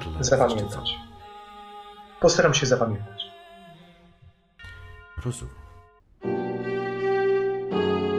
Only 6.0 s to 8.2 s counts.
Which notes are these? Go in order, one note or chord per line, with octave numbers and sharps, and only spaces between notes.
B2 F#3 A#3 D4 F4 G4
G4
G4
F#2 D#3 F#3 A3 G#4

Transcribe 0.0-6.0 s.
zapamiętać. zaszczycony. Postaram się zapamiętać. Rozumiem.